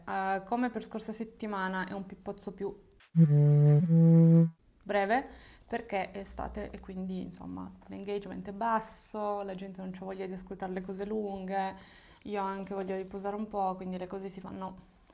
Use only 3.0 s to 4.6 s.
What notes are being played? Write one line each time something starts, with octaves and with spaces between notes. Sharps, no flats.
E3
D3
F#3
E3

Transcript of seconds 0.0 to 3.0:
Uh, come per scorsa settimana è un pippozzo più